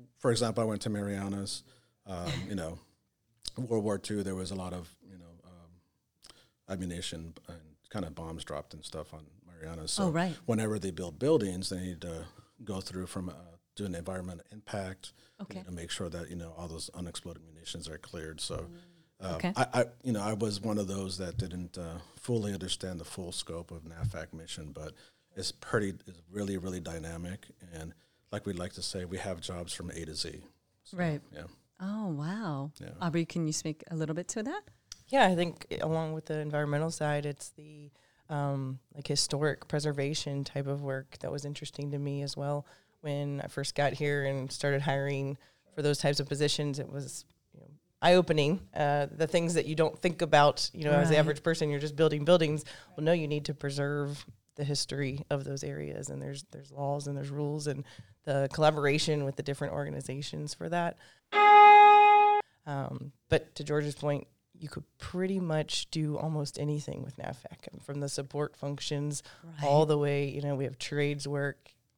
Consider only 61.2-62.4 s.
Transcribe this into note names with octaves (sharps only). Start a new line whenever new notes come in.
G#4 D#6